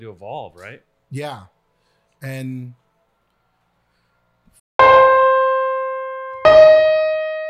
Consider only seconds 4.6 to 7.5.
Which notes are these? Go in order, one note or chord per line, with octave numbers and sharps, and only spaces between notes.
C5
D#5